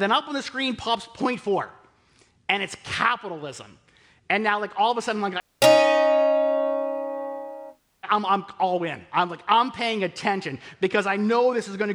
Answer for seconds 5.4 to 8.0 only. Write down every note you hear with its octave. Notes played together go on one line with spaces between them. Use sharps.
C#4 D#4